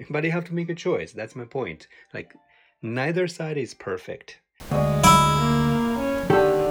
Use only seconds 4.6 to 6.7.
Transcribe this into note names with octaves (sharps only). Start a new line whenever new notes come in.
D2 G#3
E4
A#3
C#4
D3 D#3 G4 A4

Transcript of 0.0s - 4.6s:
but you have to make a choice. That's my point. Like, neither side is perfect.